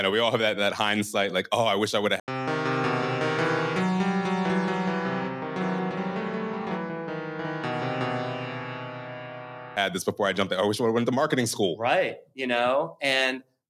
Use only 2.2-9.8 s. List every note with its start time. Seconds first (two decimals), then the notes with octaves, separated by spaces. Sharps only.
2.28 C3
2.47 D#3
2.65 C3
2.84 B2
3.02 C3
3.21 D#3
3.39 E3
3.76 F#3
4.00 G3
4.25 F#3
4.45 E3
4.50 F#3
4.68 F#3
4.87 E3
5.05 C3
5.24 C3
5.42 D#3
5.56 F#3
5.61 E3
5.79 F#3
5.91 F#3
5.97 G3
6.16 A3
6.34 A3
6.53 G3
6.67 F#3
6.71 E3
6.90 E3
7.08 D#3
7.39 E3
7.45 D#3
7.64 B2
7.82 C3
8.01 B2